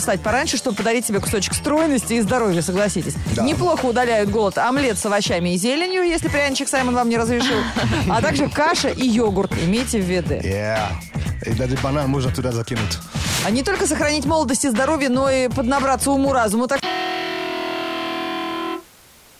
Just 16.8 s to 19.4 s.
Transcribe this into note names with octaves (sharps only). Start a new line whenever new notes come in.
E4 F#4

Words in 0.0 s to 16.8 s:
встать пораньше, чтобы подарить себе кусочек стройности и здоровья, согласитесь. Неплохо удаляют голод омлет с овощами и зеленью, если пряничек Саймон вам не разрешил, а также каша и йогурт. Имейте в виду. Yeah. И даже банан можно туда закинуть. А не только сохранить молодость и здоровье, но и поднабраться уму-разуму, так